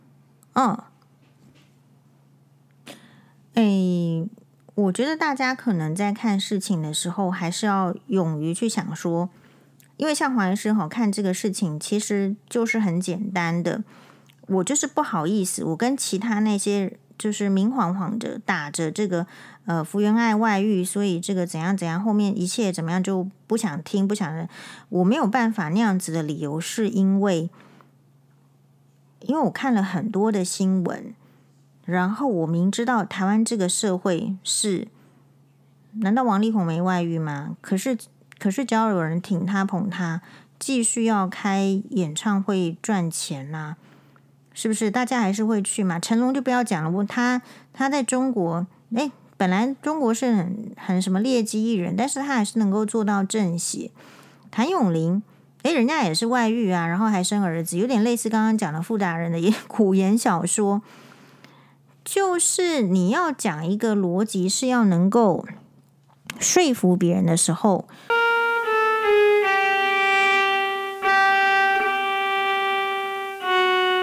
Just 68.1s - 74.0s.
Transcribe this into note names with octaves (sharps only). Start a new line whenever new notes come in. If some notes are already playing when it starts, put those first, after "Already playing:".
Already playing: A#4
A4
G#4
G4
G4
G4
F#4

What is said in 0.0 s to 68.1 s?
嗯，诶。我觉得大家可能在看事情的时候，还是要勇于去想说，因为像黄医师哈看这个事情，其实就是很简单的。我就是不好意思，我跟其他那些就是明晃晃的打着这个呃福原爱外遇，所以这个怎样怎样，后面一切怎么样就不想听，不想，我没有办法那样子的理由，是因为因为我看了很多的新闻。然后我明知道台湾这个社会是，难道王力宏没外遇吗？可是，可是只要有人挺他捧他，继续要开演唱会赚钱呐、是不是？大家还是会去嘛。成龙就不要讲了，我他他在中国，诶，本来中国是很很什么劣迹艺人，但是他还是能够做到正邪。谭咏麟，诶，人家也是外遇啊，然后还生儿子，有点类似刚刚讲的富达人的 苦言小说。就是你要讲一个逻辑，是要能够说服别人的时候，